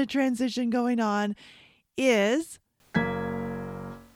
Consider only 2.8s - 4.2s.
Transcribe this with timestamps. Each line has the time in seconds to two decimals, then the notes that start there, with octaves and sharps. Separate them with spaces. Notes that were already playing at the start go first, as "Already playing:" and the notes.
2.95 F#1 A#3 G#6 B6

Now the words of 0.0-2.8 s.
of transition going on is